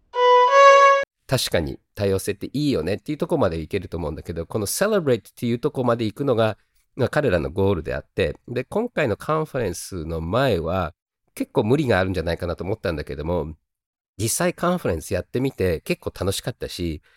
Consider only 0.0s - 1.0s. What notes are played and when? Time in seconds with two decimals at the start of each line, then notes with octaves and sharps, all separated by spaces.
0.16 B4
0.51 C#5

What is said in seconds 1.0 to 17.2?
確かに多様性っていいよねっていうところまでいけると思うんだけど、この celebrate っていうところまで行くのが まあ彼らのゴールであって、で、今回のカンファレンスの前は結構無理があるんじゃないかなと思ったんだけども、実際カンファレンスやってみて結構楽しかったし、